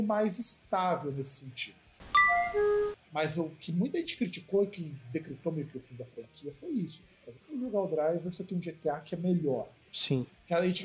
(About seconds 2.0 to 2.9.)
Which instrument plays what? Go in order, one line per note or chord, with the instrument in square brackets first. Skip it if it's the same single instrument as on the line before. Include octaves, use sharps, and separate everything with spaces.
[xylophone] D6 B6
[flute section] F5
G#4